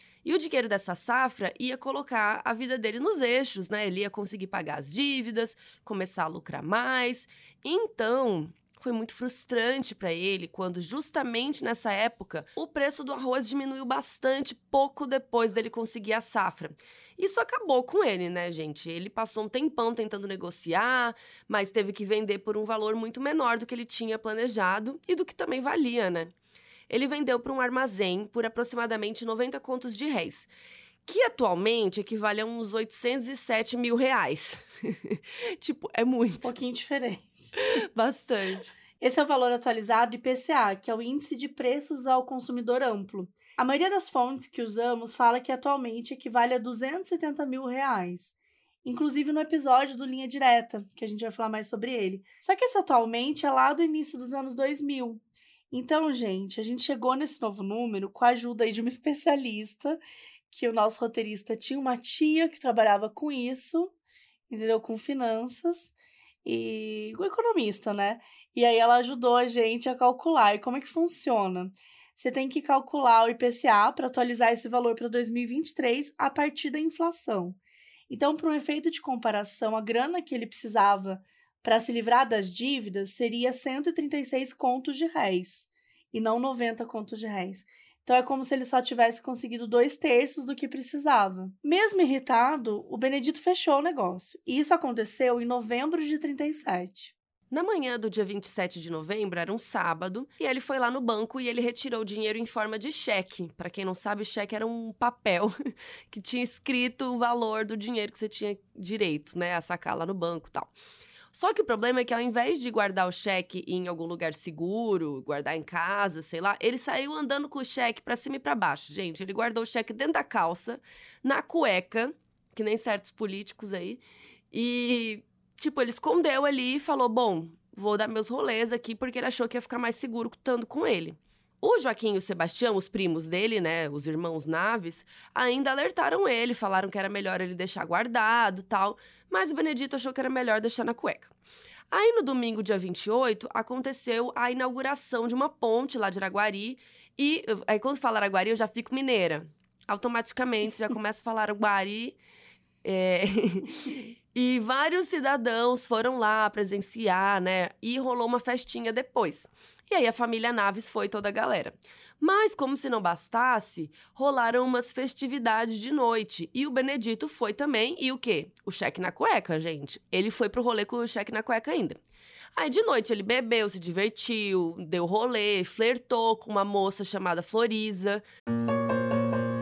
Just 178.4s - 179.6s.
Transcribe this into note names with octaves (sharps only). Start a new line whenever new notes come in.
A#2
A#2 C#5
A#2 C5
A#2 C#5
A#2 C5